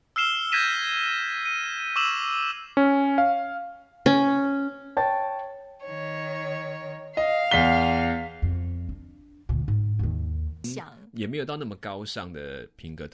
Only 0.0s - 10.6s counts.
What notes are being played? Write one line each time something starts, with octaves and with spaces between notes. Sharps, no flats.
E6 F6 C7 E7 G7
G6 G#6 A#6 B6 D#7 E7
D#7
C#6 D6 E6 E7 F#7
C#4
F5
C#4
C#5 G5 A5 A6
D#3 C#5
D#5 F5
E2 B6 G7
F2
D4
D2 A#2
G#2
D#2 D#3